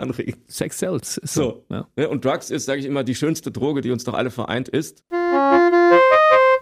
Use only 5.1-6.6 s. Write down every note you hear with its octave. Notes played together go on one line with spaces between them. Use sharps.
F4
C#4
F4
F4
C5
D#5
C5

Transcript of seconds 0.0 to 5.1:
anregen. Sex sells. So. so ja. Ne? Und Drugs ist, sage ich immer, die schönste Droge, die uns doch alle vereint, ist